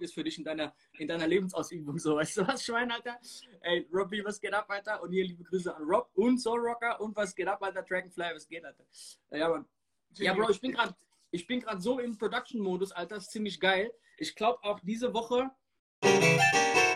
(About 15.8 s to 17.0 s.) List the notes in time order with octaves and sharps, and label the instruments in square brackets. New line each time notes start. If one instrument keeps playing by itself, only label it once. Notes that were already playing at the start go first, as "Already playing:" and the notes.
[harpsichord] C#3 F#3 G3 A#3 C#4 A#4
C#3 E3 E5 F5 C#6 D6
F5 G5 A5
A#3 C#4 D4 G4 C#5
E4 F#4 A4 A#4 C5 C#5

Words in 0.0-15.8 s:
ist für dich in deiner, in deiner Lebensausübung, so. Weißt du was, Schwein, Alter? Ey, Robbie, was geht ab, Alter? Und hier liebe Grüße an Rob und Soul Rocker und was geht ab, Alter? Dragonfly, was geht, Alter? Ja, Mann. Ja, Bro, ich bin gerade ich bin gerade so im Production-Modus, Alter, das ist ziemlich geil. Ich glaube auch diese Woche